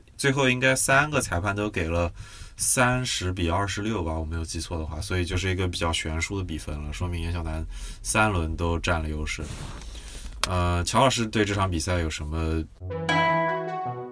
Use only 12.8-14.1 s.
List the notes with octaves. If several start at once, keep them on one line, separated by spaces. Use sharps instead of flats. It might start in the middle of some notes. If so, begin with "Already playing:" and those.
Already playing: F#2
E3
E3 E4
E3
F#4
F#4
B2